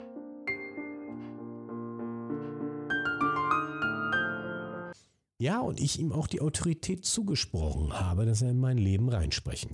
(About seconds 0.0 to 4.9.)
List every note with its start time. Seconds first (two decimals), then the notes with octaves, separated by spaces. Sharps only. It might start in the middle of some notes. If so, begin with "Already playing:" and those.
Already playing: A#3 C4
0.16 D4
0.47 G4 C7
0.77 D4
1.08 A#2
1.38 A#2
1.69 A#2
1.99 A#2
2.30 D3
2.61 D3
2.90 D3 G6
3.05 F6
3.21 D3 D6
3.36 C6
3.51 D#4 D#6
3.82 A2 F6
4.12 F3 G6
4.44 F3
4.73 F3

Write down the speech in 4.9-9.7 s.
Ja, und ich ihm auch die Autorität zugesprochen habe, dass er in mein Leben reinsprechen